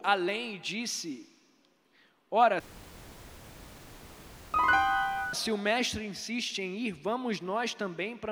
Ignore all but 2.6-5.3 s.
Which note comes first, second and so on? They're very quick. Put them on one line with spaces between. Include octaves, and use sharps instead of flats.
D#6 B5 C6 F#6 G5